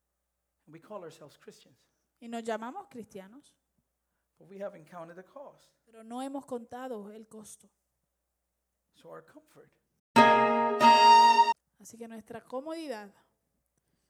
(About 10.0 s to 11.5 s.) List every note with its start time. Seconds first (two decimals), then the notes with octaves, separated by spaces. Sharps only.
10.16 A#3 G#4 D#5
10.81 A#3 G#4 D#5 A#5